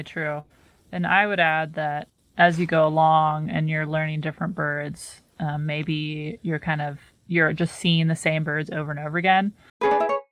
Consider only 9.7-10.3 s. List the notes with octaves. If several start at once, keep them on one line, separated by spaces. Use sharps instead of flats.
C#4 G#4 B4
D4 D5
E4 E5
C#5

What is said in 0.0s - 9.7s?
true. And I would add that as you go along and you're learning different birds, um, maybe you're kind of you're just seeing the same birds over and over again